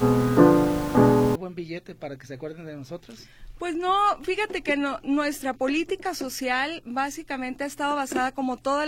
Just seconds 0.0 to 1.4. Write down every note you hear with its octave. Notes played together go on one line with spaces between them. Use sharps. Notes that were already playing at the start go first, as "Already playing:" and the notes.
Already playing: B2 G#3 C4
D3 F3 B3 D4 F4
B2 G#3 D4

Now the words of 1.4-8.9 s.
buen billete para que se acuerden de nosotros. Pues no, fíjate que no, nuestra política social básicamente ha estado basada como todas